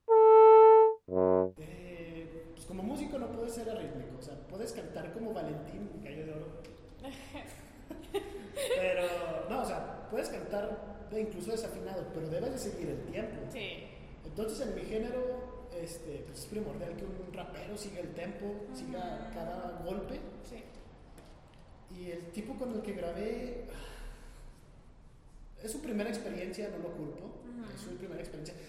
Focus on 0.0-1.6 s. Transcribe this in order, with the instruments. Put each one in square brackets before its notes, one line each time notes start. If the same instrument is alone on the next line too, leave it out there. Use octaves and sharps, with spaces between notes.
[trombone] A4
F#2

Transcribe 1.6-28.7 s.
pues como músico no puedes ser arrítmico. O sea, puedes cantar como Valentín, gallo de oro. Pero, no, o sea, puedes cantar de- incluso desafinado, pero debes de seguir el tiempo. Sí. Entonces, en mi género, este, pues es primordial que un rapero siga el tempo, siga cada golpe. Sí. Y el tipo con el que grabé es su primera experiencia, no lo culpo. Es su primera experiencia.